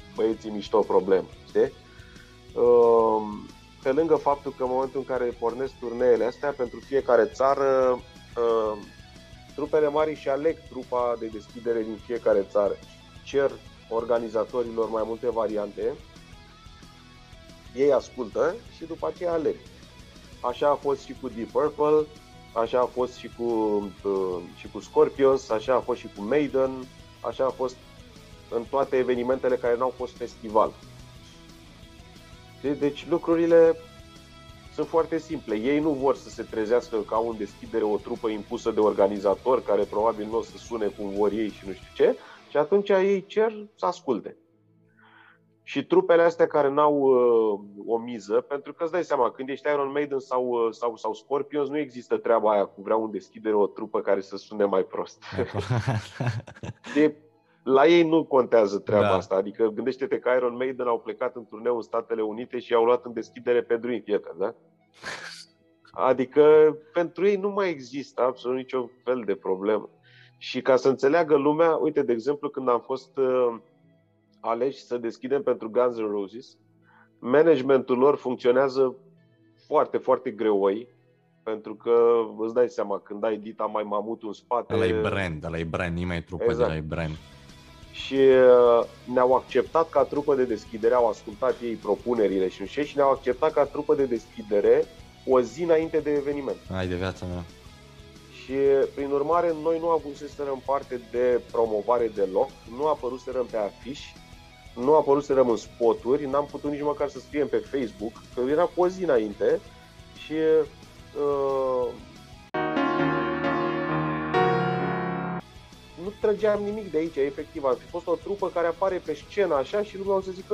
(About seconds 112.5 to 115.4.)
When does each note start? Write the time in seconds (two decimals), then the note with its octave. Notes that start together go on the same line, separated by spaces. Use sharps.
112.54 D#2 D#3 D#4 F#4
112.76 C#4 F4
112.99 D#2 D#3 C#4 F4
113.44 D#2 D#3 C#4 F4
113.89 D#2 D#3
114.34 C#2 C#3 F3 F#4 A#4
114.79 C#2 C#3 F3
115.23 F3